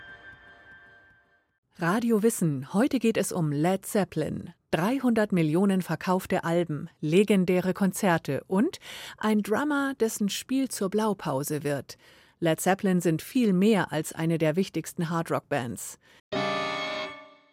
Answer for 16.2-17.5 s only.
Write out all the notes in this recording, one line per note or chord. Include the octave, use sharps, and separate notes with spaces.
C#3 G3 D4 G4 D#5 C#6